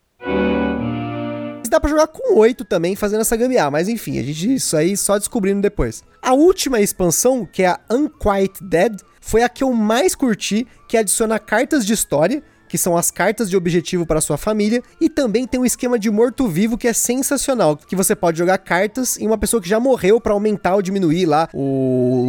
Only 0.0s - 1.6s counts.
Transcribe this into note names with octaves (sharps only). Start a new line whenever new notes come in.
D#2 G3 C#4 F#4 B4
A#2 A#3 D4